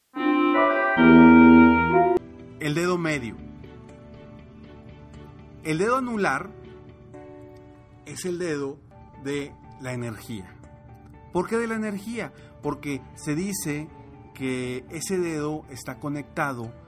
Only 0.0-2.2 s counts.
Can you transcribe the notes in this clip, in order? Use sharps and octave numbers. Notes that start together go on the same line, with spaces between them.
C4 D4 F4
B4 C#5 E5 D6
G4
E2 G4 A#4 G7
F4 F#4 F5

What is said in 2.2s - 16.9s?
el dedo medio. El dedo anular es el dedo de la energía. ¿Por qué de la energía? Porque se dice que ese dedo está conectado